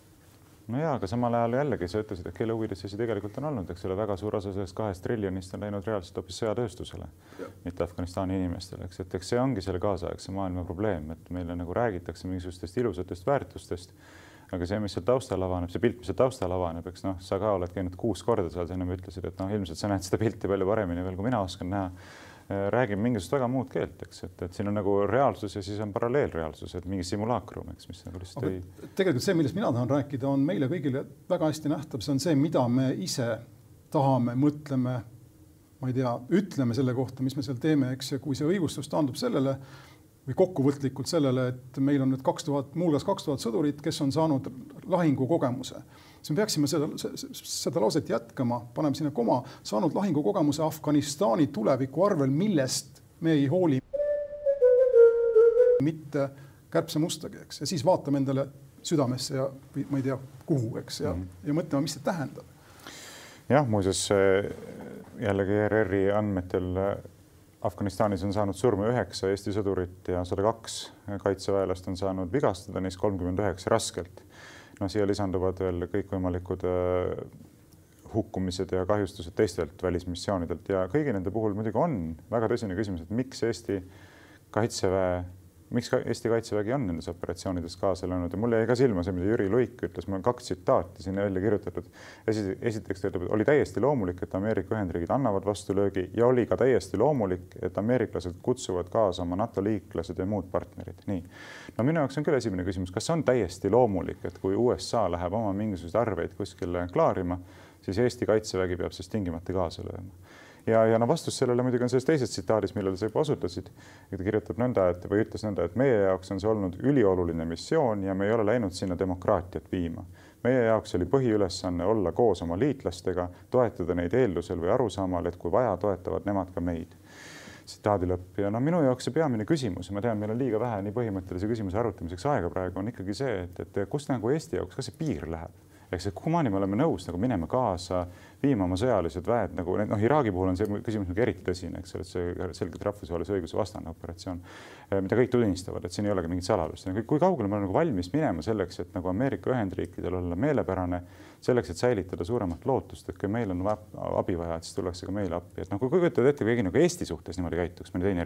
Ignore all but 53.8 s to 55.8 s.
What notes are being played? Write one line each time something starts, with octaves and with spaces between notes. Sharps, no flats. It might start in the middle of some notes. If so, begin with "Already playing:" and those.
C#5
D5
C#5
B4
C5
A#4
A4
A#4
B4